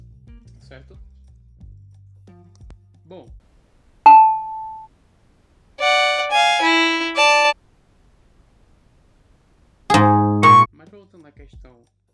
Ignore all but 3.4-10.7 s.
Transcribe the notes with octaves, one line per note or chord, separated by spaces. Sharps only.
A5
D5 F#5
F5 G#5
E4
D5 A5
G#2 G#4
A#2 C#6